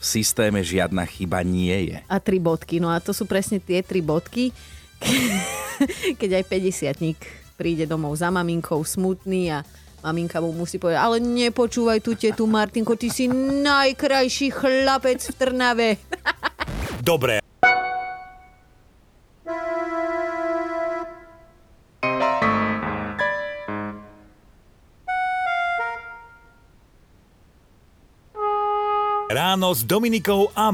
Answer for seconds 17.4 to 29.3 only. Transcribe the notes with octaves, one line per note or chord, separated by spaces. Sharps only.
F#5
E4 F4 E5
C3 C4 D#5 C6 C#7 D#7
D5 E5 F5 A#5 C6 E6
G#1 A3 D#5 C#6 D#6 B6
D#2 G#2
D5 B5 G#6 A6
G#2
F#5
F5
A#4
G#4